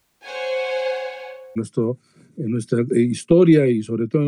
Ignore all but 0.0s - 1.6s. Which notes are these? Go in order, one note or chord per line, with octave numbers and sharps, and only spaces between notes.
C5 C#5 F#5 G#5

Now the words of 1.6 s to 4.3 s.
nuestro, en nuestra historia y sobre todo en